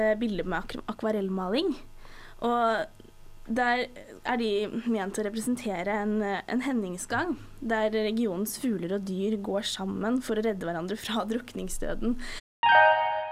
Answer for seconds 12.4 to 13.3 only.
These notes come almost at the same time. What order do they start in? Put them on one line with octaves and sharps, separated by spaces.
A#5 G#5 G6 F#5 D#5